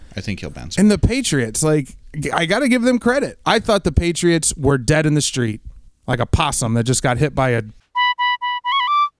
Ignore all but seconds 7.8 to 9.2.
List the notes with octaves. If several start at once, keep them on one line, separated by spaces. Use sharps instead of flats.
B5
B5
B5
B5
C#6
B5
D6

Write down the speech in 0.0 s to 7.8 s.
I think he'll bounce. and the Patriots like I got to give them credit. I thought the Patriots were dead in the street, like a possum that just got hit by a